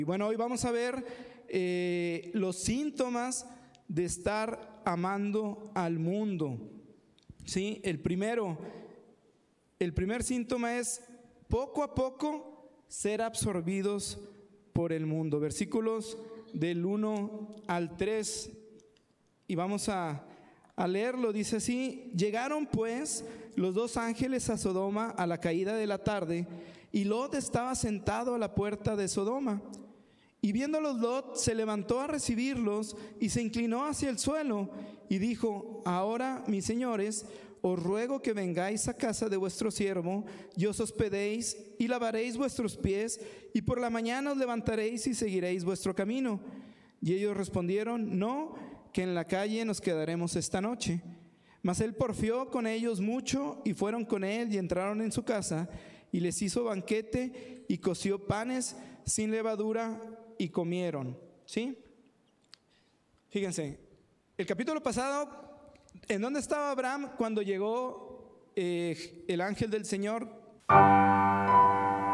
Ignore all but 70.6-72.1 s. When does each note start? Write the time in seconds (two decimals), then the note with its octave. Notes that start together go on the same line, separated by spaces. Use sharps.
70.69 G2 G3 D6
71.48 B5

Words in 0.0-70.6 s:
Y bueno, hoy vamos a ver eh, los síntomas de estar amando al mundo, ¿sí? El primero, el primer síntoma es poco a poco ser absorbidos por el mundo. Versículos del 1 al 3. Y vamos a, a leerlo. Dice así, llegaron pues los dos ángeles a Sodoma a la caída de la tarde, y Lot estaba sentado a la puerta de Sodoma. Y viéndolos Lot se levantó a recibirlos y se inclinó hacia el suelo y dijo, ahora mis señores, os ruego que vengáis a casa de vuestro siervo y os hospedéis y lavaréis vuestros pies y por la mañana os levantaréis y seguiréis vuestro camino. Y ellos respondieron, no, que en la calle nos quedaremos esta noche. Mas él porfió con ellos mucho y fueron con él y entraron en su casa y les hizo banquete y coció panes sin levadura y comieron. ¿Sí? Fíjense, el capítulo pasado ¿En dónde estaba Abraham cuando llegó eh, el ángel del Señor